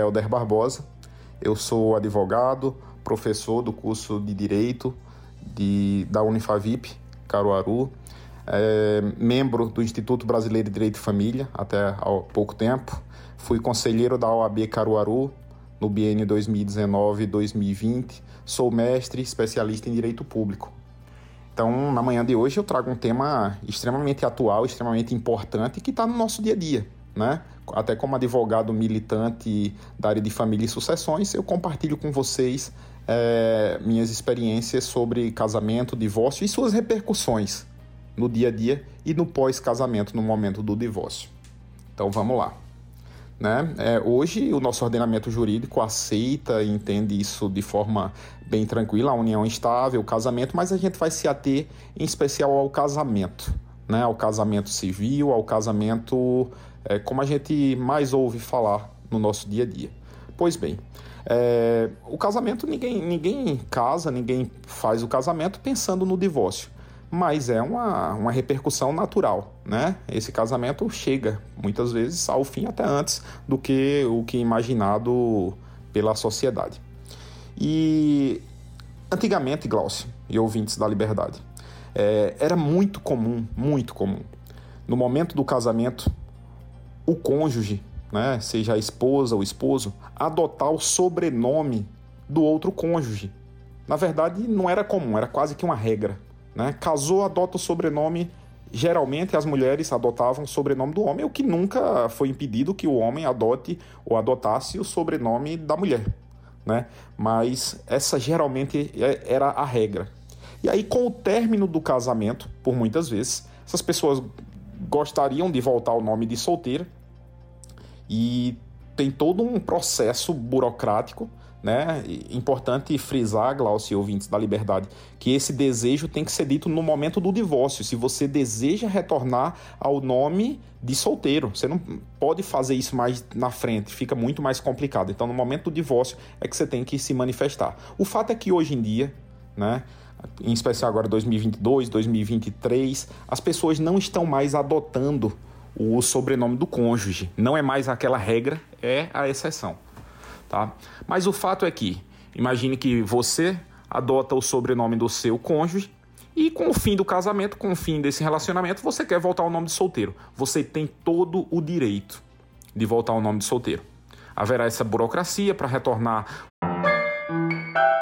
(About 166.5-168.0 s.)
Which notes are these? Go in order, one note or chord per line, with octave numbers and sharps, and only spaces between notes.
F2
D5 D6 G#6 C7
E3
C#7
E5 G5 E6 F#6 G6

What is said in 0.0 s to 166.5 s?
Elder Barbosa, eu sou advogado, professor do curso de Direito de, da Unifavip, Caruaru, é, membro do Instituto Brasileiro de Direito e Família até há pouco tempo, fui conselheiro da OAB Caruaru no biênio 2019-2020, sou mestre especialista em Direito Público. Então, na manhã de hoje eu trago um tema extremamente atual, extremamente importante que está no nosso dia a dia, né? Até como advogado militante da área de família e sucessões, eu compartilho com vocês é, minhas experiências sobre casamento, divórcio e suas repercussões no dia a dia e no pós-casamento, no momento do divórcio. Então vamos lá. Né? É, hoje o nosso ordenamento jurídico aceita e entende isso de forma bem tranquila, a união estável, o casamento, mas a gente vai se ater em especial ao casamento, né? ao casamento civil, ao casamento é, como a gente mais ouve falar no nosso dia a dia. Pois bem, é, o casamento, ninguém, ninguém casa, ninguém faz o casamento pensando no divórcio. Mas é uma, uma repercussão natural, né? Esse casamento chega muitas vezes ao fim até antes do que o que imaginado pela sociedade. E antigamente, Glaucio e ouvintes da Liberdade, é, era muito comum, muito comum, no momento do casamento, o cônjuge né, seja a esposa ou esposo, adotar o sobrenome do outro cônjuge. Na verdade, não era comum, era quase que uma regra. Né? Casou, adota o sobrenome. Geralmente as mulheres adotavam o sobrenome do homem, o que nunca foi impedido que o homem adote ou adotasse o sobrenome da mulher. Né? Mas essa geralmente é, era a regra. E aí, com o término do casamento, por muitas vezes, essas pessoas gostariam de voltar ao nome de solteira e tem todo um processo burocrático, né? Importante frisar, Glaucio e ouvintes da Liberdade, que esse desejo tem que ser dito no momento do divórcio. Se você deseja retornar ao nome de solteiro, você não pode fazer isso mais na frente, fica muito mais complicado. Então, no momento do divórcio é que você tem que se manifestar. O fato é que hoje em dia, né? Em especial agora 2022, 2023, as pessoas não estão mais adotando o sobrenome do cônjuge. Não é mais aquela regra, é a exceção. Tá? Mas o fato é que, imagine que você adota o sobrenome do seu cônjuge e com o fim do casamento, com o fim desse relacionamento, você quer voltar ao nome de solteiro. Você tem todo o direito de voltar ao nome de solteiro. Haverá essa burocracia para retornar